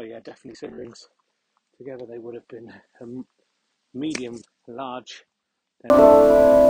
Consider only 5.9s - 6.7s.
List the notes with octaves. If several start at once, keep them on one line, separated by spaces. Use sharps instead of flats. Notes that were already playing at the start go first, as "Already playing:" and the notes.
Already playing: C4 D4 E4 D5
A3
E4